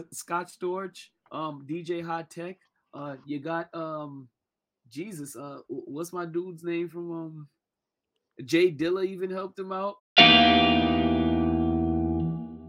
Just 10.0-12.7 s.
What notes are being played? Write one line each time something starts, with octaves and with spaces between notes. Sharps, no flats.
E2 A#3 D#4 G4 B4 F5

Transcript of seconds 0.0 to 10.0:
Scott Storch, um, DJ Hot Tech. Uh, you got um, Jesus. Uh, what's my dude's name from um, J Dilla even helped him out.